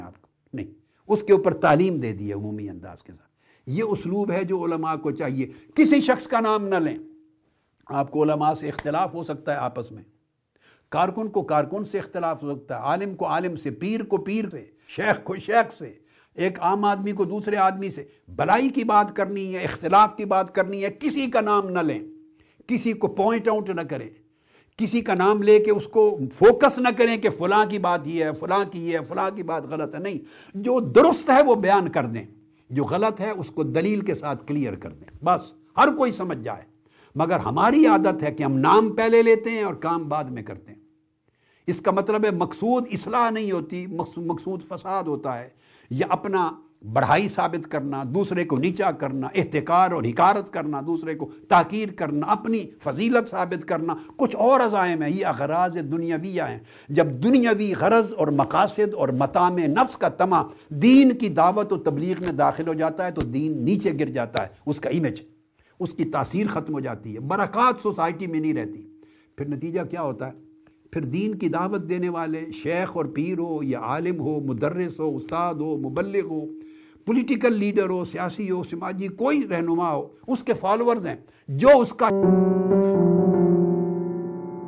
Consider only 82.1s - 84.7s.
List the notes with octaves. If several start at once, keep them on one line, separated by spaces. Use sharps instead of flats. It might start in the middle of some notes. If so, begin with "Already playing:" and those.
Already playing: G3
F#3
G3
F3
F#3
F3